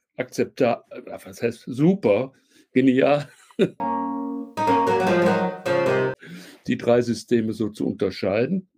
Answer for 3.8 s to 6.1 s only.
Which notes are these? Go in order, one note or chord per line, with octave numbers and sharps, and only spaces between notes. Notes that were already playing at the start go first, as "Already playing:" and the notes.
Already playing: A#3 C#4
D#4
A#3 C#4
F#3 A#3
F#3
F3 G#3
G#3
D#3 F#3
C#3 F3
C3 D#3